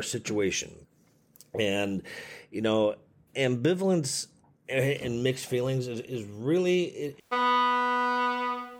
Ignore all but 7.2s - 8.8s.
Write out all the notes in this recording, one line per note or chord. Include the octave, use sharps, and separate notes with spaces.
B3